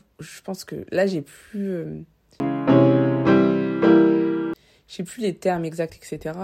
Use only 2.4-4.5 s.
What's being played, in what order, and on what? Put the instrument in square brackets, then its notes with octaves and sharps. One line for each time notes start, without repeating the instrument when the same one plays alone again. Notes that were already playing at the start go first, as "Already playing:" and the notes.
Already playing: [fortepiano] C#3 E3 G#3
C3 E3 G#3 C#4 E4
E3 G3 C4 E4
E3 G3 A#3 E4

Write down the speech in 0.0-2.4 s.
je pense que là, j'ai plus,